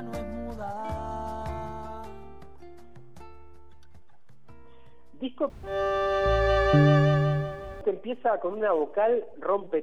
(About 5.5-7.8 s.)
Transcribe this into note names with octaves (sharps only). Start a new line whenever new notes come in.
G4 D5
A1
D3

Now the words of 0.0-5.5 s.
no es muda. Disco